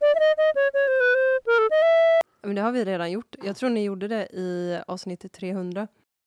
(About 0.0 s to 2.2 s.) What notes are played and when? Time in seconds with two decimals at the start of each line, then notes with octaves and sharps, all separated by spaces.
0.02 D5
0.15 E5
0.19 D#5
0.38 D#5
0.55 C#5
0.74 C#5
0.88 C5
1.00 B4
1.15 C5
1.47 A#4
1.58 A4
1.71 D#5
1.82 E5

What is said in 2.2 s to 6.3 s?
Men det har vi redan gjort. Jag tror ni gjorde det i avsnittet 300.